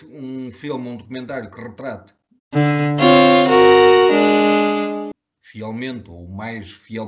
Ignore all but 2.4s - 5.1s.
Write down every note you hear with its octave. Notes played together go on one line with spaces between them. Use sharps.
D3
C4 F4 C#5
F#4 A#4
G#3 D4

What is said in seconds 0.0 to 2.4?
um filme, um documentário que retrate